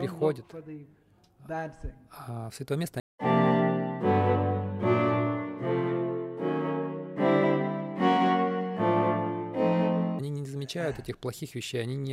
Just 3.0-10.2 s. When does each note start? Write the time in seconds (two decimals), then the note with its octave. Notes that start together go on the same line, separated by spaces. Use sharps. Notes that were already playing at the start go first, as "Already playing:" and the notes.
3.22 C3 F3 A#3 D4 G4
4.01 G2 D3 F#3 B3
4.81 A#2 F#3 A3 D4
5.59 C3 F3 A3
6.39 D#3 F#3 A#3 C#4
7.18 D3 G3 C4 E4
7.97 F#3 A#3 C#4 F#4 A#4
8.75 A2 F3 A3 D4
9.55 F3 A3 C4 D#4